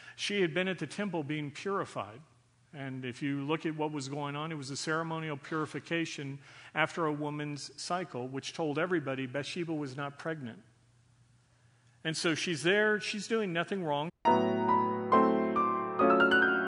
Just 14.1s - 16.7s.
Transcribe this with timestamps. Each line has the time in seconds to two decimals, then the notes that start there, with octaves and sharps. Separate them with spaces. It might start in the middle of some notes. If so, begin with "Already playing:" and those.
14.25 A2 F#3 B3 E4 A#5
14.68 B5
15.12 F#3 A3 C4 E4 C6
15.56 D6
15.99 F#3 A3 C#4 F4 D#6
16.10 E6
16.20 F6
16.31 F#6
16.42 G6